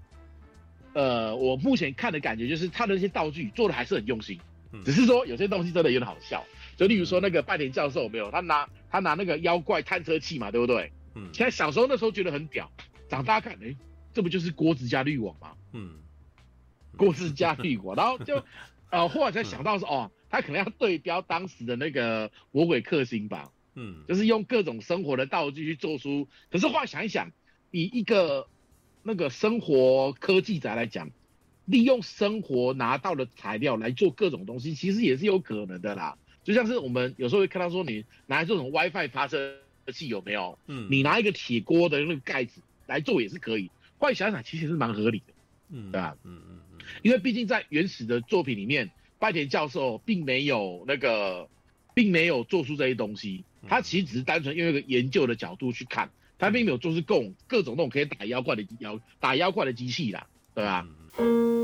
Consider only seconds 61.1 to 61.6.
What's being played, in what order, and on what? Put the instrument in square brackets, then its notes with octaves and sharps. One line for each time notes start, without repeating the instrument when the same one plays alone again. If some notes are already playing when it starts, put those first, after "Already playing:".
[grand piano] A#3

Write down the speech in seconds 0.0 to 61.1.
呃，我目前看的感觉就是他的那些道具做的还是很用心，只是说有些东西真的有点好笑，就例如说那个拜田教授有没有，他拿他拿那个妖怪探测器嘛，对不对？嗯，现在小时候那时候觉得很屌，长大看，哎，这不就是锅子加滤网吗？嗯，锅子加滤网，然后就。呃，后来才想到说，哦，他可能要对标当时的那个魔鬼克星吧，嗯，就是用各种生活的道具去做出。可是后来想一想，以一个那个生活科技宅来讲，利用生活拿到的材料来做各种东西，其实也是有可能的啦。就像是我们有时候会看到说，你拿这种 WiFi 发射 器有没有？嗯，你拿一个铁锅的那个盖子来做也是可以。后来想想，其实是蛮合理的。嗯，对吧？嗯嗯嗯，因为毕竟在原始的作品里面，拜田教授并没有那个，并没有做出这些东西。他其实只是单纯用一个研究的角度去看，他并没有做出各种各种那种可以打妖怪的妖打妖怪的机器啦，对吧？